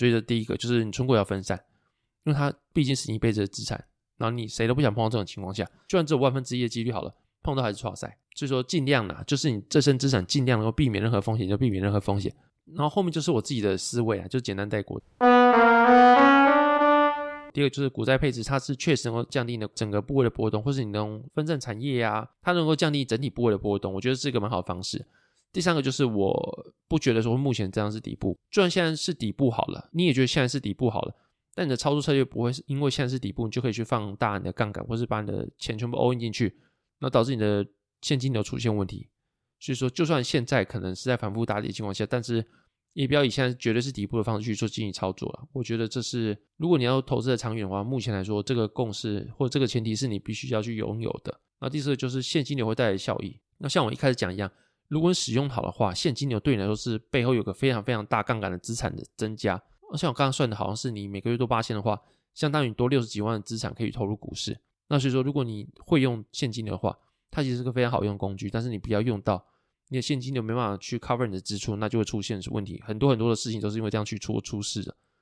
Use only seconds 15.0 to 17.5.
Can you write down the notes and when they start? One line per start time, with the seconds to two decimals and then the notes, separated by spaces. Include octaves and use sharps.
15.21 B3
15.53 A#3
15.85 B3
16.16 C#4
16.47 D4
16.79 D4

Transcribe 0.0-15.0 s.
所以这第一个就是你存股要分散，因为它毕竟是你一辈子的资产。然后你谁都不想碰到这种情况下，就算只有万分之一的几率好了，碰到还是挫赛。所以说尽量啦，就是你这身资产尽量能够避免任何风险，就避免任何风险。然后后面就是我自己的思维啊，就简单带过。